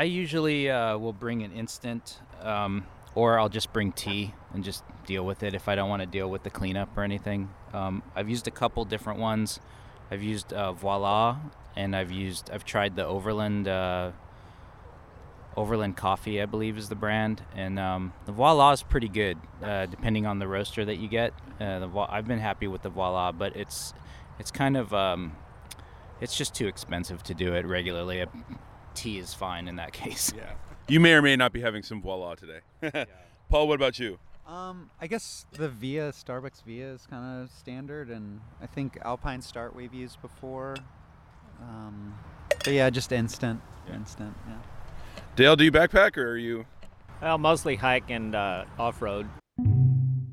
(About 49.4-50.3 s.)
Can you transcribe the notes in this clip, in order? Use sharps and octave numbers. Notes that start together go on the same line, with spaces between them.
B3
G#2
C3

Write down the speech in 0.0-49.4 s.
usually uh, will bring an instant, um, or I'll just bring tea and just deal with it if I don't want to deal with the cleanup or anything. Um, I've used a couple different ones. I've used uh, Voila, and I've used I've tried the Overland uh, Overland Coffee, I believe is the brand, and um, the Voila is pretty good, uh, depending on the roaster that you get. Uh, I've been happy with the Voila, but it's it's kind of um, it's just too expensive to do it regularly. A tea is fine in that case. Yeah. You may or may not be having some voila today. Paul, what about you? Um, I guess the Via Starbucks Via is kind of standard, and I think Alpine Start we've used before. Um, but yeah, just instant, instant. Yeah. Dale, do you backpack or are you? Well, mostly hike and uh, off road.